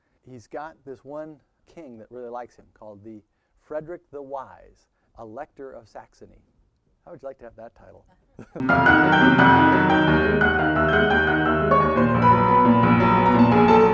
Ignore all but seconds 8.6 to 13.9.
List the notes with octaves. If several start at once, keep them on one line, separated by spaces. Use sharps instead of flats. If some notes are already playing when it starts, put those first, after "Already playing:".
Already playing: C3
F2 F5 F6
D#3 F#5 F#6
F#3
G5 G6
C3
F2 F#5 F#6
D#3
F#3
D#3 G5 G6
D#2
G#3
D#2 F#5 F#6
D#3 F5 F6
D#2 E5 E6
G6
G#3 F#5 F#6
D#2 G5 G6
D#3 F#5 F#6
D#2 E5 E6
G#3
C#5 C#6
D#2
A#2 C5 C6
A#1
B4 B5
F#3
B3
A#2
A#1
F#3
B3
A#5
A#2 A5
A#1 G#4 G#5
F#3 A4 A5